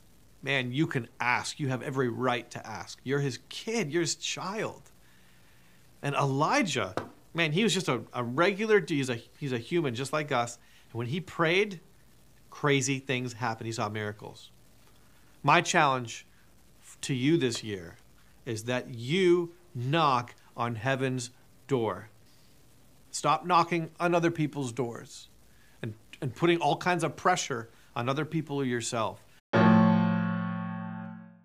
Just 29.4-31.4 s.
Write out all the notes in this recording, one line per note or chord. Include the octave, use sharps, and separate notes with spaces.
A2 F3 C#5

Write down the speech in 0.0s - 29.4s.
man, you can ask. You have every right to ask. You're his kid, you're his child. And Elijah man, he was just a, a regular, he's a, he's a human just like us. And when he prayed, crazy things happened. He saw miracles. My challenge to you this year is that you knock on heaven's door. Stop knocking on other people's doors and, and putting all kinds of pressure on other people or yourself